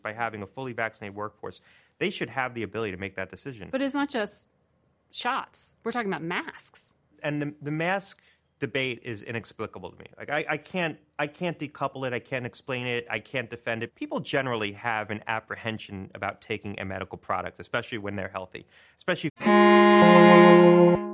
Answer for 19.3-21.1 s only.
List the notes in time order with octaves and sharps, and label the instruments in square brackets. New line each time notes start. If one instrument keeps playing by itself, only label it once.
[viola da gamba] G#3 F4
[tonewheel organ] F3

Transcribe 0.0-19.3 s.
by having a fully vaccinated workforce, they should have the ability to make that decision. But it's not just shots. We're talking about masks. And the, the mask debate is inexplicable to me. Like I, I, can't I can't decouple it. I can't explain it. I can't defend it. People generally have an apprehension about taking a medical product, especially when they're healthy, especially